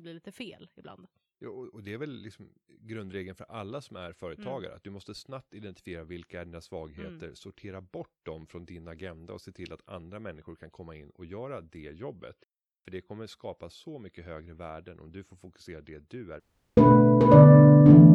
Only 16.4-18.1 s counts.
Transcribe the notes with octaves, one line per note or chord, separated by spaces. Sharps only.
B2 A3 D4 B4
B4
D3 B3 D4 D5
E3 A3 D4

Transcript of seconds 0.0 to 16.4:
bli lite fel ibland. Ja, och det är väl liksom grundregeln för alla som är företagare, att du måste snabbt identifiera vilka är dina svagheter, sortera bort dem från din agenda och se till att andra människor kan komma in och göra det jobbet. För det kommer skapa så mycket högre värden om du får fokusera det du är